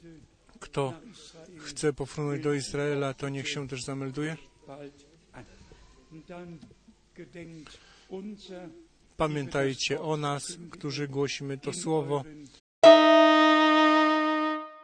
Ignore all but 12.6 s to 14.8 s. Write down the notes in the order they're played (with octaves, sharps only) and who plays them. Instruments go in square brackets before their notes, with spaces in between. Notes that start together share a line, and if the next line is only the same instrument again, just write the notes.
[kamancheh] D#4 [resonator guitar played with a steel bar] E5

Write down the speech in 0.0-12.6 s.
kto chce pofrunąć do Izraela, to niech się też zamelduje. Pamiętajcie o nas, którzy głosimy to słowo